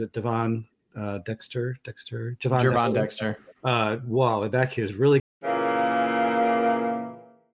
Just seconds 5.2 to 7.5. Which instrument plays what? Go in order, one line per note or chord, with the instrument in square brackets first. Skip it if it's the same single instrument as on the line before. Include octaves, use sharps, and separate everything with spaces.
[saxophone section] A#2 C#3 E3 A#3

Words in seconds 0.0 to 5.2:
it devon uh dexter? Dexter? Gervon, Gervon dexter. dexter uh, wow, that kid is really